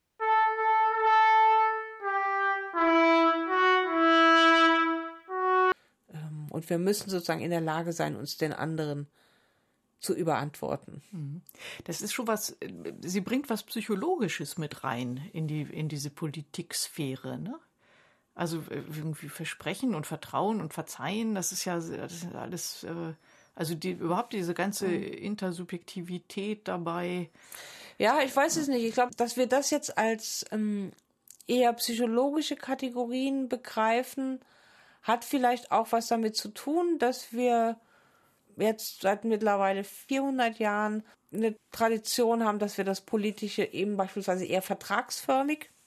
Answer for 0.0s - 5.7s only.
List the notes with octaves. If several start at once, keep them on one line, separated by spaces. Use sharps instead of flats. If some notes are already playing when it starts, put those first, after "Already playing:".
A4
A4
A4
G4
E4
F#4
E4
F#4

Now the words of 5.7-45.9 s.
Ähm, und wir müssen sozusagen in der Lage sein, uns den anderen zu überantworten. Mhm. Das ist schon was, äh, sie bringt was Psychologisches mit rein in die, in diese Politiksphäre, ne? Also äh, irgendwie Versprechen und Vertrauen und Verzeihen, das ist ja, das ist alles, äh, also die, überhaupt diese ganze mhm. Intersubjektivität dabei. Ja, ich weiß es nicht. Ich glaube, dass wir das jetzt als ähm, eher psychologische Kategorien begreifen, hat vielleicht auch was damit zu tun, dass wir jetzt seit mittlerweile 400 Jahren eine Tradition haben, dass wir das Politische eben beispielsweise eher vertragsförmig